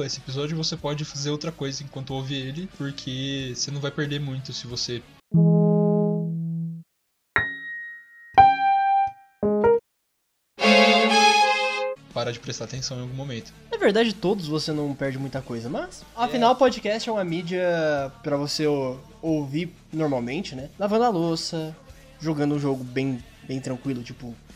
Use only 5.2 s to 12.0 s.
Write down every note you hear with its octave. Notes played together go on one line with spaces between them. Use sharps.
E3 G#3
A#6
G5
G#3
A#4
G#3 A3 G#4 C5 C#5 F5
G#4 A4 G#5
G#4 C5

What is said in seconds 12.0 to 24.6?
parar de prestar atenção em algum momento. Na verdade, todos você não perde muita coisa, mas afinal o podcast é uma mídia pra você ouvir normalmente, né? Lavando a louça, jogando um jogo bem, bem tranquilo, tipo